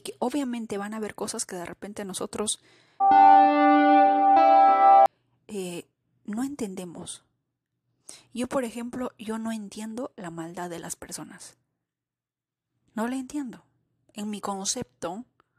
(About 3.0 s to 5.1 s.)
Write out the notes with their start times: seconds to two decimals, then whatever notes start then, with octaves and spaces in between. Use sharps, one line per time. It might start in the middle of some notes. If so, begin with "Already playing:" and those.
Already playing: C4 G4 D5
3.11 G3 D4
3.42 C4 G4 D5
3.74 G3
4.05 C4 G4 D5
4.36 G3 E4
4.67 C4 G4 D5